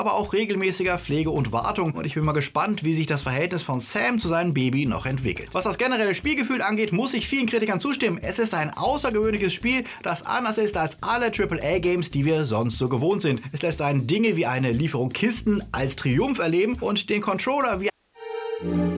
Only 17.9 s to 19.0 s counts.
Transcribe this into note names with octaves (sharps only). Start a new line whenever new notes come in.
A4 A#4 G5 A#5
E2 F3 D4 G#4 D5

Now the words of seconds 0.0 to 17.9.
aber auch regelmäßiger Pflege und Wartung und ich bin mal gespannt, wie sich das Verhältnis von Sam zu seinem Baby noch entwickelt. Was das generelle Spielgefühl angeht, muss ich vielen Kritikern zustimmen. Es ist ein außergewöhnliches Spiel, das anders ist als alle AAA-Games, die wir sonst so gewohnt sind. Es lässt einen Dinge wie eine Lieferung Kisten als Triumph erleben und den Controller wie